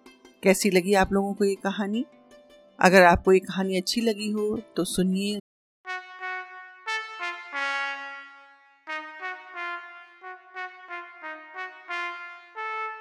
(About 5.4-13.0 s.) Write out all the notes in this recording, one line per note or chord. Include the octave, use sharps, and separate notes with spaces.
F#4
F#4
A4
F4
C#4
D#4
F#4
F4
F#4
F#4
F4
D#4
F#4
F4
A4